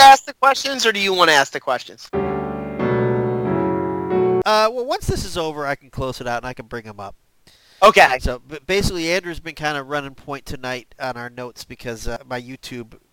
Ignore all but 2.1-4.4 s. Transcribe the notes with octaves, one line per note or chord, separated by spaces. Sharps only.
D2 D3 G3 C#4 G4
C#2 B2 F#3 A3 D4
F#2 C#3 F#3 C#4 E4
B2 F#3 A3 F#4